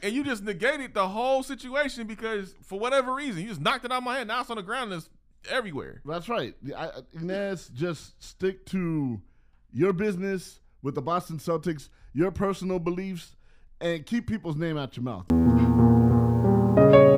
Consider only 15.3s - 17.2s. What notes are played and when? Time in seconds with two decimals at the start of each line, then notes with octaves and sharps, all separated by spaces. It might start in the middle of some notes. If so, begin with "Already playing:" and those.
Already playing: E2
15.46 A#2
15.78 A#2
16.11 A#2
16.44 G3
16.77 C#3 D#5
16.93 C#5